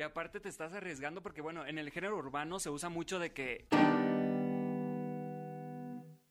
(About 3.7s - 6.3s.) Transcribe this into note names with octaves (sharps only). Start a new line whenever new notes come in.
D#3 G3 B3 D4 D#4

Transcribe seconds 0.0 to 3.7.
aparte te estás arriesgando porque, bueno, en el género urbano se usa mucho de que